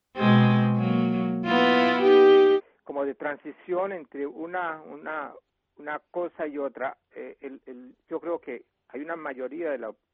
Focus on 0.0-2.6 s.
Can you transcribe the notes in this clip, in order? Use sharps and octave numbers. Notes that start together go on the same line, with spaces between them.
B2 G#3 C4
F#3 A#3
B3 E4 F4
D#4 G4